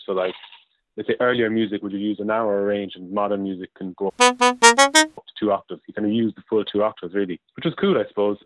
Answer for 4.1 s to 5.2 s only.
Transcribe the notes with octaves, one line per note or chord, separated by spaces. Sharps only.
B3
B3
A#3
C#4
D#4